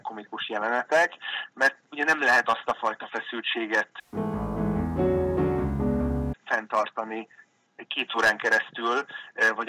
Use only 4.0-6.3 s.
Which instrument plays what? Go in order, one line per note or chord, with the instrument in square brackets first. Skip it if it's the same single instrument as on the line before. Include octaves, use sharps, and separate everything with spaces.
[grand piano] G#2 E3 A3
A1
G#2 E3 A3
E2
D3 F#3 C#4 F#4
E2
D3 F#3 C#4 F#4
C#2
B2 G#3 D4
C#2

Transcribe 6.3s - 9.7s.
fenntartani két órán keresztül, vagy